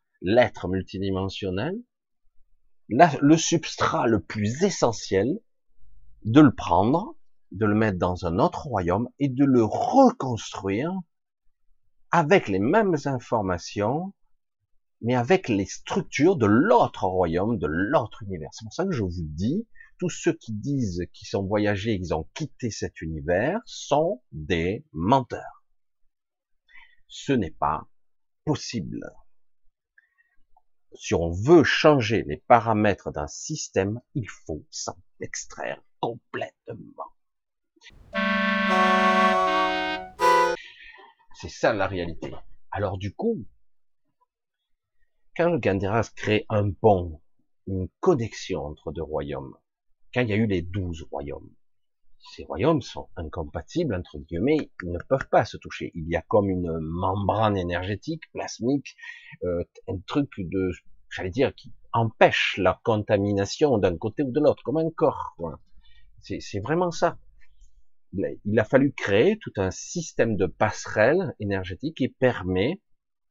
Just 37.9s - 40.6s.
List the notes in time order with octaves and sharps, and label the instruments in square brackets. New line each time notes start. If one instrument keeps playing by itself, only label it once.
[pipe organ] G3 A3
[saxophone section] F#3 E5 F#5 [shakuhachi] C#6
[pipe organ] D#4
[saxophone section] F3 G#4 B4 [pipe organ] G4 [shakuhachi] B5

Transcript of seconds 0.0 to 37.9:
l'être multidimensionnel, le substrat le plus essentiel, de le prendre, de le mettre dans un autre royaume et de le reconstruire avec les mêmes informations, mais avec les structures de l'autre royaume, de l'autre univers. C'est pour ça que je vous dis, tous ceux qui disent qu'ils sont voyagés, qu'ils ont quitté cet univers, sont des menteurs. Ce n'est pas possible. Si on veut changer les paramètres d'un système, il faut s'en extraire complètement.